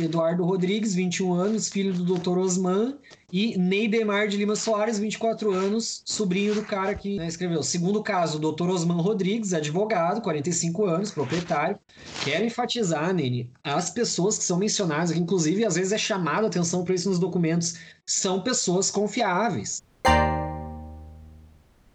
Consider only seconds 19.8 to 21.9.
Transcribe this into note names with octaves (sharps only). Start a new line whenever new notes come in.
D#2 C5 D5 G5 A#5 C7